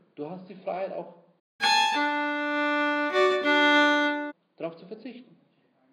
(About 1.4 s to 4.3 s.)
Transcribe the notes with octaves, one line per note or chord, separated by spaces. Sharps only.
G#5 A5
D4
F#4 D5
D4